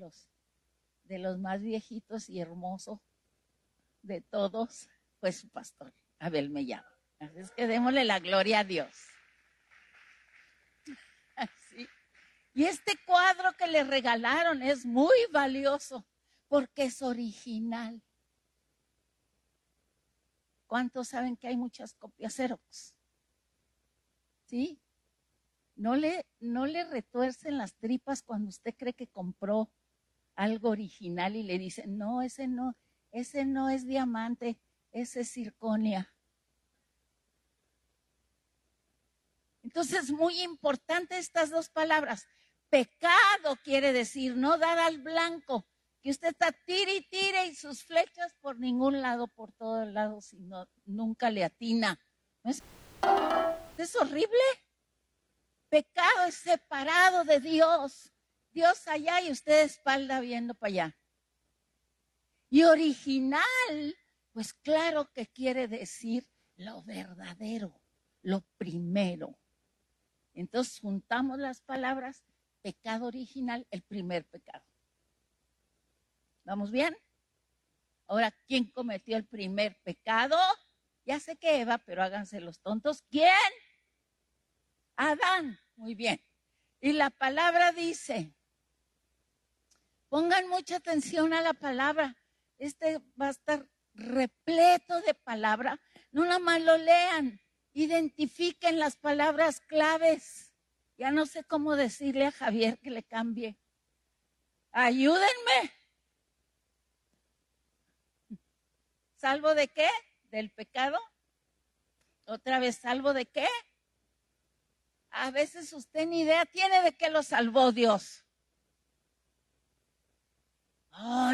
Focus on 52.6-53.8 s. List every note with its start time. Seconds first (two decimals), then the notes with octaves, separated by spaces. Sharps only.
53.03 F4 G4
53.17 D#4 F4
53.30 E4 F#4